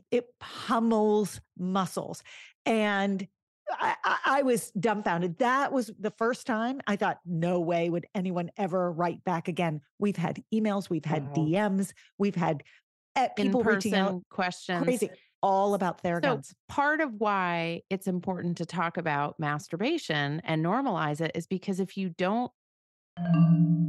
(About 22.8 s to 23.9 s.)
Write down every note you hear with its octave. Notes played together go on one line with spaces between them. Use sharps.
F3
E3
D4
D#3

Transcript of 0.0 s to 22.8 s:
It pummels muscles. And I, I, was dumbfounded. That was the first time I thought, no way would anyone ever write back again. We've had emails, we've had. DMs, we've had uh, people reaching out questions. Crazy. All about Theraguns. So part of why it's important to talk about masturbation and normalize it is because if you don't